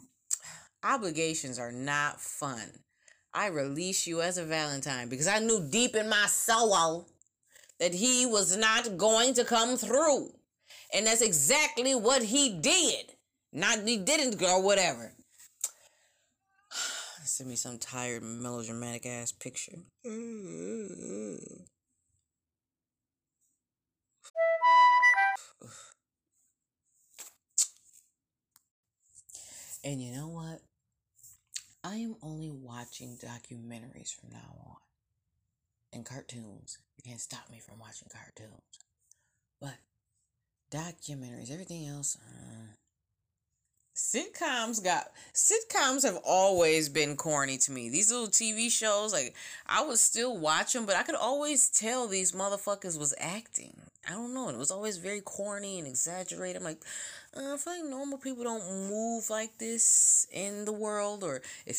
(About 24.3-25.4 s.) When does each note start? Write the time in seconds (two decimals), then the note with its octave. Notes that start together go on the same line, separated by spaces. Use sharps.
24.37 E5
24.62 B5
25.02 B6
25.16 G5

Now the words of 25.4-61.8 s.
And you know what? I am only watching documentaries from now on. And cartoons. You can't stop me from watching cartoons. But documentaries, everything else. Uh, sitcoms got sitcoms have always been corny to me. These little tv shows like i would still watch them but i could always tell these motherfuckers was acting. I don't know it was always very corny and exaggerated. I'm like uh, i feel like normal people don't move like this in the world or if